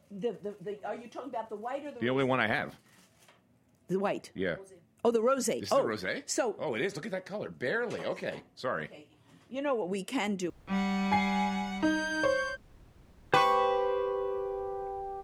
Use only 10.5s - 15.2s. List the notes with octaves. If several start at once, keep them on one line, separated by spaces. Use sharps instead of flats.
G3 F#5
G#5 C7
D#4 G6
C5 C#5
G4 B4 C5 C#6